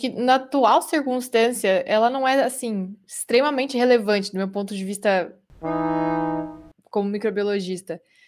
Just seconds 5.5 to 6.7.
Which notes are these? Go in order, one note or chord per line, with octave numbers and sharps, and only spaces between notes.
E3 D#4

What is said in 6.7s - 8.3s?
como microbiologista.